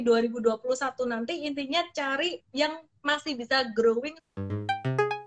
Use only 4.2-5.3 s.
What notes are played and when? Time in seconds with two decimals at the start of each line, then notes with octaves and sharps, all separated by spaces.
4.37 G2
4.50 G#2
4.69 G5
4.85 C3
4.98 G#4
5.11 G#5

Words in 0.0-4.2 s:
2021 nanti intinya cari yang masih bisa growing